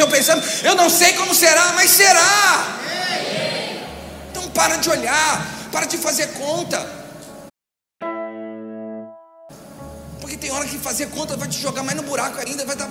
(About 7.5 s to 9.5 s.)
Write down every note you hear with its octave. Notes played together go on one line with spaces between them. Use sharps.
A2 E4 C#5 E5 G5